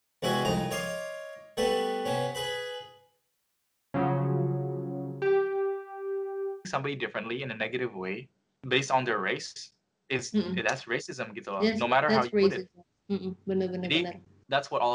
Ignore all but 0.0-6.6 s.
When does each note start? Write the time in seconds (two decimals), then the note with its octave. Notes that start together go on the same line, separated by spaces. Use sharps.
0.22 E2 C3 G#3 F#4 E5 G#5
0.45 C2 F2 D#4 A#5
0.71 C#5 D#5 F5 C6 D6
1.57 G3 A3 B3 A4 B4
2.05 C3 B3 C#4
2.35 G#4 B4 B5
3.94 C#3 F3 F#3
5.22 G4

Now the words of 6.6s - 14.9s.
somebody differently in a negative way based on their race? Is Mm-mm. that's racism gitu loh That's no matter how you put it. racism. Bener bener Jadi, bener. that's what all